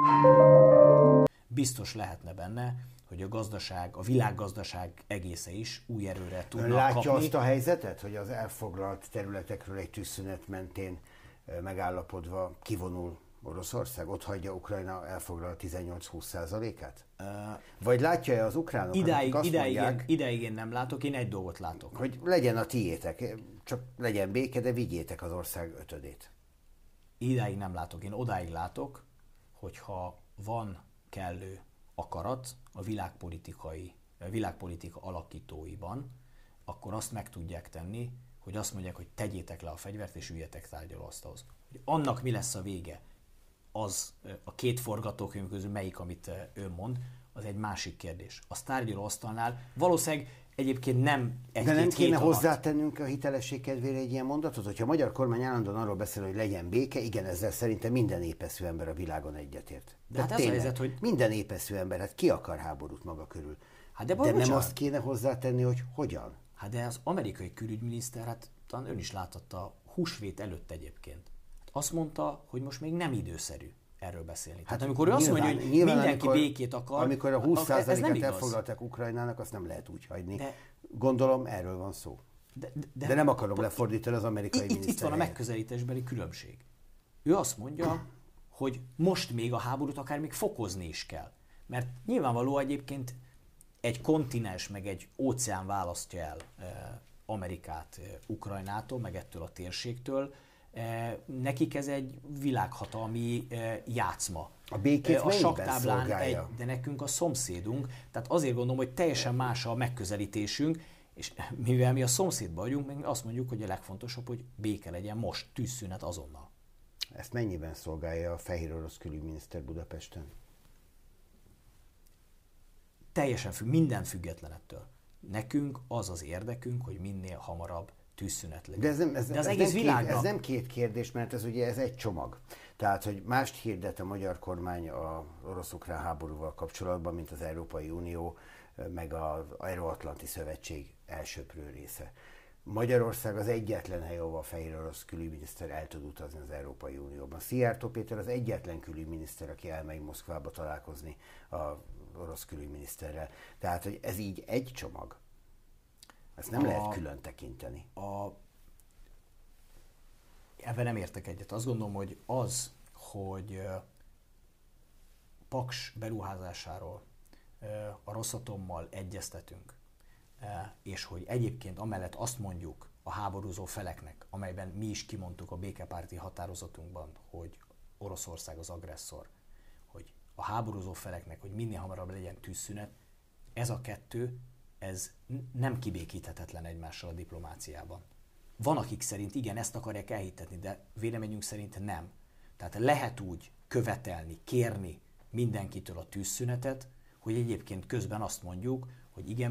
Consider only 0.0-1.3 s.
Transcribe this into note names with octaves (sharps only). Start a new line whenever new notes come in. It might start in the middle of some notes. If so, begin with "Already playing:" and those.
Already playing: D3 C6
A#5
D2
C5
D2
D#5
D3 D#5
D5
D2
A4
D2
C4